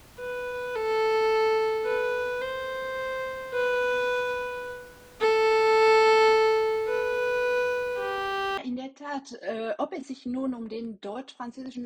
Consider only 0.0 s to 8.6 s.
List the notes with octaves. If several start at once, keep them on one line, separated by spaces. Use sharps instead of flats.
B4
A4
B4
C5
B4
A4
B4
G4